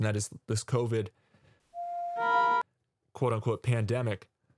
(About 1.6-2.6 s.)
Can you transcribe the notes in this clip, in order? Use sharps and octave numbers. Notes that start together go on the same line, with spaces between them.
F5
A#4 B5